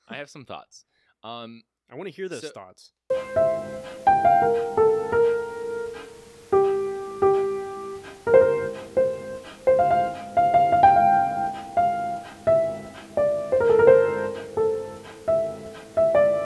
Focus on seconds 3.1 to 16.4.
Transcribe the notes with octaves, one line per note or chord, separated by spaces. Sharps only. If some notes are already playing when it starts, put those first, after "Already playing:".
Already playing: C5
E5
G5
F5
A#4
A4
A#4
G4
G4
A#4
C5
A#4
C5
C5
F5
F5
F5
F5
F5
G5
F5
F5
E5
D5
C5
A#4
A4
A#4
C5
A4
E5
E5
D5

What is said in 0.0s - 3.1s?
I have some thoughts. Um. I want to hear those So- thoughts.